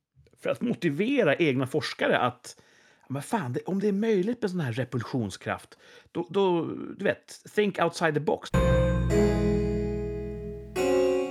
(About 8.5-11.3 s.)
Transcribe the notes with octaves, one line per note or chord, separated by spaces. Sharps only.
B1 D#3 F3 C5
E3 G#3
C4 C#4 F#4